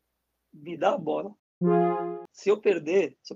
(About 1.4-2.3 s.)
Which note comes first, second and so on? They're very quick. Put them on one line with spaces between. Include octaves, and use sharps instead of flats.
F3 F4 G#4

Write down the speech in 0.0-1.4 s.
me dá a bola.